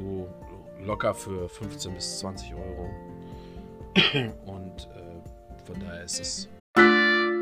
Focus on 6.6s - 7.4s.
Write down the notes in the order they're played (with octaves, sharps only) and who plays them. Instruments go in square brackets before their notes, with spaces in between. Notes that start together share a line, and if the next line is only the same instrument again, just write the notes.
[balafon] A3 D4 [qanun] F4 [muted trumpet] D5 [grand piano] E6 F#6 B6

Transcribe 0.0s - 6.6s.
du locker für 15 bis 20 Euro. Und äh, von daher ist es